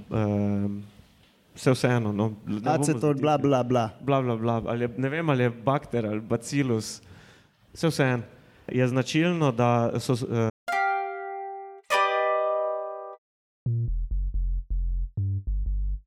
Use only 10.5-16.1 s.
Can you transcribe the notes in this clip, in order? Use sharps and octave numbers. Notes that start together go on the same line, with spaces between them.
G4 F5
G4 B4 D5 D#5
A#2
E1
F#1
F1
F1
G2
G1
G1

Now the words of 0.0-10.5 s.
Uh, Vse vseeno. No, Aceton, bla, bla, bla. bla, bla, bla. Ali je, ne vem, ali je bakter ali bacilus. Vse vseeno. Je značilno, da so uh,